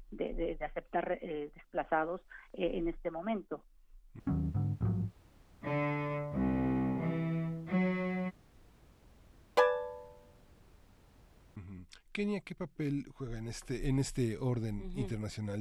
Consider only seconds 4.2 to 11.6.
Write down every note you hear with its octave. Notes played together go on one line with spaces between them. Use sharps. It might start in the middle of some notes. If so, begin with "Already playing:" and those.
D#2 D#3 F#3 C#4
G#2 D3
A1 G#2 F3 F#3
D3
C2
E3
F#3
B4 D5 G#5 A5